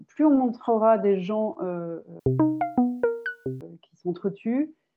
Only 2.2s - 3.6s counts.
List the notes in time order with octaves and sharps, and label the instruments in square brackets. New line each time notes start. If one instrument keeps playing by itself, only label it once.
[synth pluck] C3
D#4
F5
B3
A#4
F#6
C3